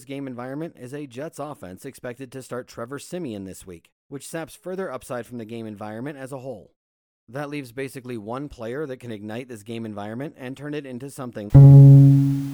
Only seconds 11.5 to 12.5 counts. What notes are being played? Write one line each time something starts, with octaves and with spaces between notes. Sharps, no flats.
C#3